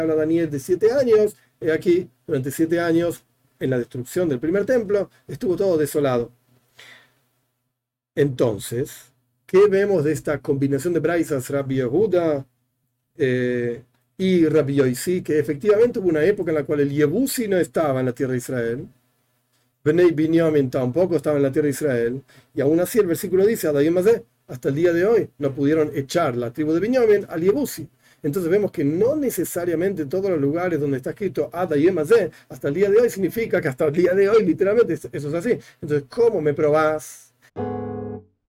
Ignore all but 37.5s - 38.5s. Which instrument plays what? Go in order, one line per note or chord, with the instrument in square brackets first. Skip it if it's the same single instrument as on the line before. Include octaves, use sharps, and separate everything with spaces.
[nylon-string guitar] D2 G#2 G#3 A3 B3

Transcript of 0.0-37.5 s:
habla Daniel de siete años, y aquí, durante siete años, en la destrucción del primer templo, estuvo todo desolado. Entonces, ¿qué vemos de esta combinación de Braisas, Rabbi Yehuda eh, y Rabbi Yoisi? Que efectivamente hubo una época en la cual el Yebusi no estaba en la tierra de Israel. Benei Binyamin tampoco estaba en la tierra de Israel. Y aún así el versículo dice, hasta el día de hoy no pudieron echar la tribu de Binyamin al Yebusi. Entonces vemos que no necesariamente en todos los lugares donde está escrito Ada y hasta el día de hoy significa que hasta el día de hoy literalmente eso es así. Entonces, ¿cómo me probás